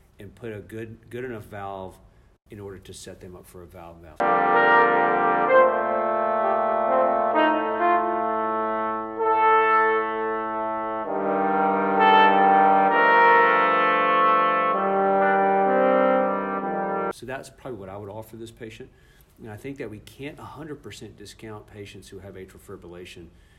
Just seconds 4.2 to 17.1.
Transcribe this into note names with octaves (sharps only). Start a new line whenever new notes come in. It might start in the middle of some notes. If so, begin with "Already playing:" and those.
Already playing: F2 D3 G3 A#3
A#4
A#2 A3 C5
G4
C4
A2 A3 D#4
F4
A2 A3 A4
G2 D#3 G3
A4
G2 F3 A3 A#4
G2 D#3 G3
D4
C4
F2 D#3 G3